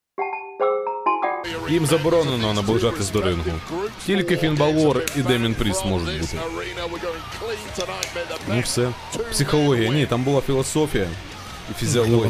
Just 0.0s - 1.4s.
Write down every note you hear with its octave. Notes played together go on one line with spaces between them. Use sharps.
G4 F#5 G5 A5
A5
G#4 C5 G5 D6 E6
A#5
E4 F#4 G#5 A5 C6
F4 D5 F#5 G5 D6 D#6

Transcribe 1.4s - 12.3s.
Їм заборонено наближатись до рингу. Тільки фінбалвор і Демін Пріс можуть бути. Ну все. Психологія. Ні, там була філософія і Можливо, фізіологія.